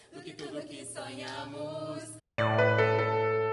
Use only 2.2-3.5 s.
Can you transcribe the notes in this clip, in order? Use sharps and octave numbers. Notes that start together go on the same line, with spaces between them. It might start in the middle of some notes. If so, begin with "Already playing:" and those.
A2 D5
B4
A4
A4